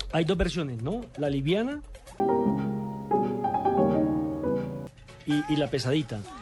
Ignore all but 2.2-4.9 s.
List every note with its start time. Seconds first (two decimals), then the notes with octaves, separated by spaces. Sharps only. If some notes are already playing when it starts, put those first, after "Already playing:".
Already playing: B2 G#3 C#4 E4 G4 G5
2.28 A#4 A#5
2.45 C#2 C#3 G#3
3.11 B2 G3 C#4 G#4 G#5
3.44 G5
3.54 G#5
3.65 G4 G5
3.77 D#2 C#3 G3 A#3 C#4 C#5
3.93 D#4 D#5
4.43 E2 C#3 G3 C#4 B4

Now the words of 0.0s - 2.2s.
Hay dos versiones, ¿no? La liviana